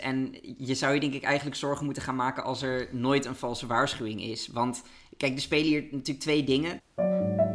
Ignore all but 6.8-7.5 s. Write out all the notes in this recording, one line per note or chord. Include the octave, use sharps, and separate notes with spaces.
F#3 D5
G#2
E5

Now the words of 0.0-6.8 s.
En je zou je denk ik eigenlijk zorgen moeten gaan maken als er nooit een valse waarschuwing is. Want kijk, er spelen hier natuurlijk twee dingen.